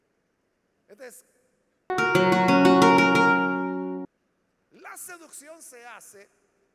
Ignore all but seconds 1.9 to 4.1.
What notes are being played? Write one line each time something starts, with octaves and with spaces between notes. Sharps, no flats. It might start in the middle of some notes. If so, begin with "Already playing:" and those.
Already playing: F#4
A#4
F#3
F#4
C#4
F#4
A#4
A#4
A#4